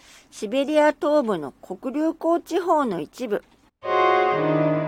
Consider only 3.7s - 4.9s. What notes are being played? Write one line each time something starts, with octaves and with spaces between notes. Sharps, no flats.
F4 F#4 G#4 C5 C#5 D#5
D#3 D4 E4